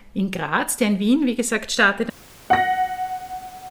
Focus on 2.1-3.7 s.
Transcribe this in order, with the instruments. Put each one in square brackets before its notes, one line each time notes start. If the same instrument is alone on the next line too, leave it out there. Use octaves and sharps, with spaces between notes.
[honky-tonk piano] F#5 A#6